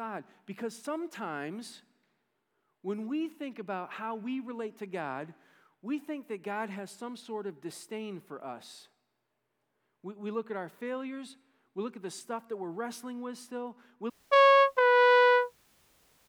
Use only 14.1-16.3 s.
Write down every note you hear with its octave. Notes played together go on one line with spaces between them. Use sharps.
C#5
B4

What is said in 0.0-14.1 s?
odd, because sometimes when we think about how we relate to God, we think that God has some sort of disdain for us. We, we look at our failures, we look at the stuff that we're wrestling with still, we